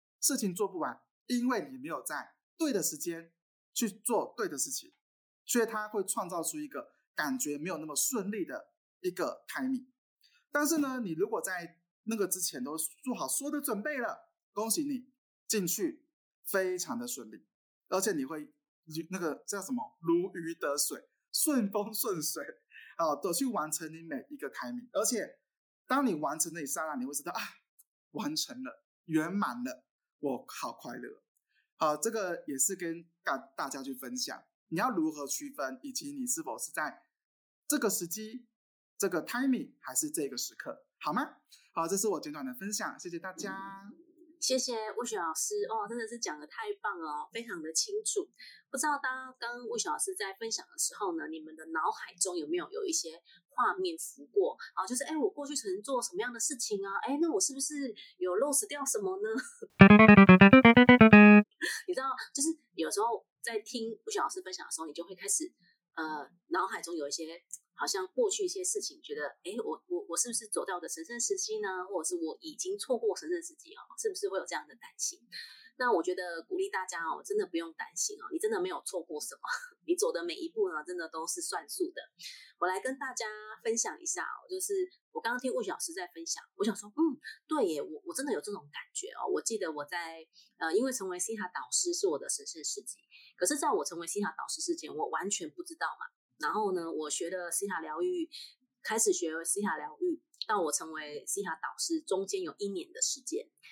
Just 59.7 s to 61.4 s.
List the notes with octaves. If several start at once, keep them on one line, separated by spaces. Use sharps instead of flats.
G3
G#3
A3
G#3
G3
F#3
G3
C4
A#3
B3
B3
A3
G#3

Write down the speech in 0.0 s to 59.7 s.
事情做不完，因为你没有在对的时间去做对的事情，所以他会创造出一个感觉没有那么顺利的一个 timing。但是呢，你如果在那个之前都做好所有的准备了，恭喜你进去非常的顺利，而且你会那个叫什么如鱼得水、顺风顺水 啊，都去完成你每一个 timing。而且当你完成那一刹那，你会知道啊，完成了，圆满了，我好快乐。好，这个也是跟大大家去分享，你要如何区分，以及你是否是在这个时机。这个 timing 还是这个时刻，好吗？好，这是我简短的分享，谢谢大家。谢谢魏雪老师哦，真的是讲的太棒了，非常的清楚。不知道当刚魏雪老师在分享的时候呢，你们的脑海中有没有有一些画面浮过啊？就是哎，我过去曾做什么样的事情啊？哎，那我是不是有 lose 掉什么呢？